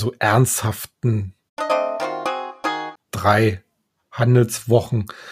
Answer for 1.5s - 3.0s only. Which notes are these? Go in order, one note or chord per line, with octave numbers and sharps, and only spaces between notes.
D4 D#5
A3 C4 D4 D#5
D#3 C4 F4 F#4
C4 F#4 G#4
D#3 D#4 F#4 G#4